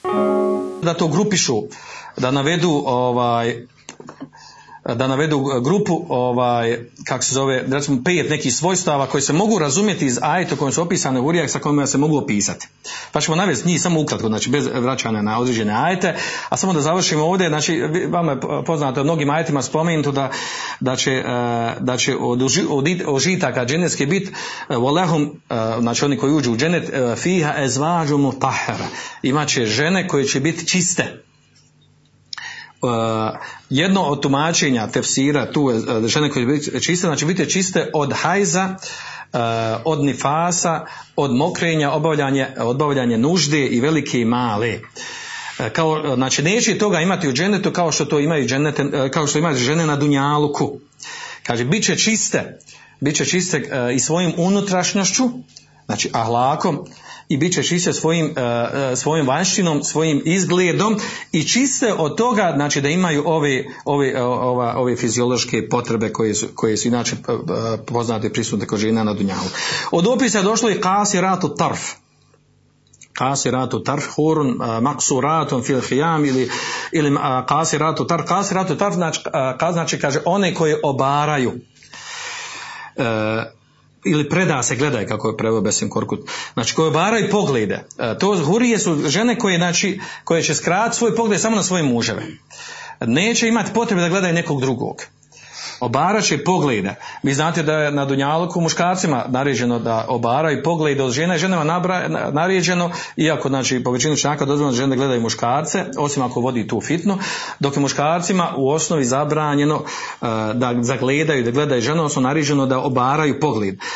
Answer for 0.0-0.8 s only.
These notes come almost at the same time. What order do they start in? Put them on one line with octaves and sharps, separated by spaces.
F#4 G#4 G#3 C#4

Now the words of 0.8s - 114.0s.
da to grupišu, da navedu ovaj, da navedu grupu ovaj kako se zove recimo pet nekih svojstava koji se mogu razumjeti iz ajeta kojim su opisane u sa kojima se mogu opisati. Pa ćemo navesti njih samo ukratko, znači bez vraćanja na određene ajete, a samo da završimo ovdje, znači vama je poznato mnogim ajetima spomenuto da, da će, da će od, od ožitaka dženetske bit volehum, znači oni koji uđu u dženet fiha ezvađu mutahara. Imaće žene koje će biti čiste jedno od tumačenja tefsira tu uh, žene koje biti čiste, znači biti čiste od hajza, uh, od nifasa, od mokrenja, obavljanje, obavljanje nužde i velike i male. Kao, znači neće toga imati u dženetu kao što to imaju dženete, kao što imaju žene na dunjaluku. Kaže, bit će čiste, bit će čiste i svojim unutrašnjošću, znači ahlakom, i bit će čiste svojim, uh, svojim vanštinom, svojim izgledom i čiste od toga znači da imaju ove, ove, ova, ove fiziološke potrebe koje su, koje su inače uh, poznate prisutne kod žena na dunjalu. Od opisa je došlo i kasi ratu tarf. Kasiratu tarf hurun maksuratun fil hijam ili, ili kasiratu tarf. Kasiratu tarf znači, znači kaže one koje obaraju. Ili preda se gledaj kako je preveo Besim Korkut. Znači koje obaraju poglede. E, to hurije su žene koje, znači, koje će skratiti svoj pogled samo na svoje muževe. Neće imati potrebe da gledaju nekog drugog obaraće poglede. Vi znate da je na Dunjaluku muškarcima naređeno da obaraju poglede od žene, ženama naređeno, iako znači po većinu članaka dozvoljeno da žene gledaju muškarce, osim ako vodi tu fitnu, dok je muškarcima u osnovi zabranjeno uh, da zagledaju, da gledaju žene, odnosno naređeno da obaraju pogled.